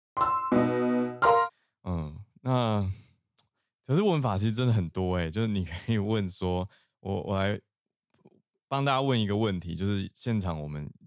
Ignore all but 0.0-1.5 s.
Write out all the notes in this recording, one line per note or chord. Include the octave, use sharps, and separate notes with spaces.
C6 E6
B2 D#4
A#4 F5 A#5 C6 F6